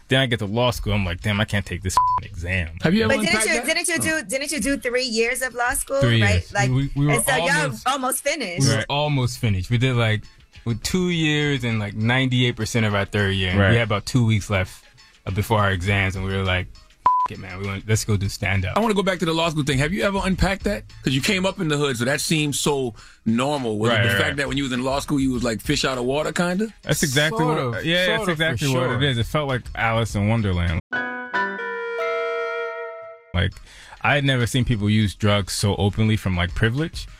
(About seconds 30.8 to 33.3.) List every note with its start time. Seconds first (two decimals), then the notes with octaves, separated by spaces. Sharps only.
30.93 B3 F#6 G#6
31.34 G3 B5 F#6 A6
31.59 A#4
31.98 E5 E6 C7